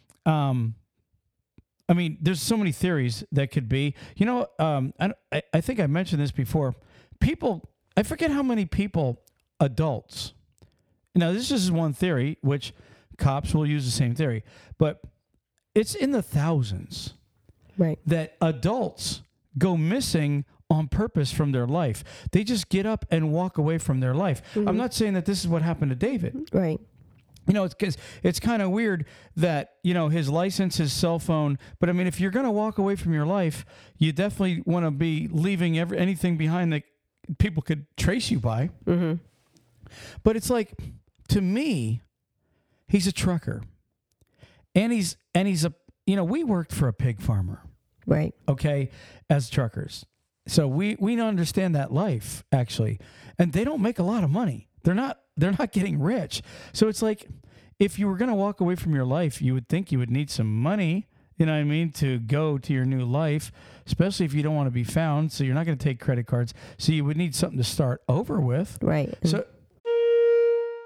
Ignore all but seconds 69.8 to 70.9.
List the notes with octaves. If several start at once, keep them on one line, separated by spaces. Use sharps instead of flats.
A#4